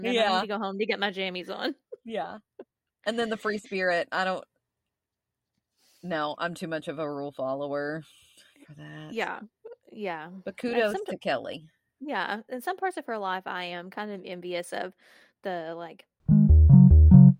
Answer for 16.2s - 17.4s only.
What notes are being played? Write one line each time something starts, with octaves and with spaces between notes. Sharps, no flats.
D#3 G#3
D#2
C#3 F#3
D#2
C#3 F#3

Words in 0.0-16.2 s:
Then I Yeah. need to go home to get my jammies on. Yeah. And then the free spirit, I don't No, I'm too much of a rule follower for that. Yeah. Yeah. But kudos some- to Kelley. Yeah. In some parts of her life, I am kind of envious of the like